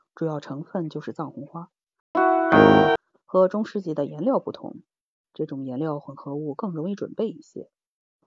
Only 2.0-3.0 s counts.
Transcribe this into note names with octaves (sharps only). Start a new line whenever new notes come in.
E4 F#4
G#1 D#2 D#3 A#4 G5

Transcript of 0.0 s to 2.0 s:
主要成分就是藏红花。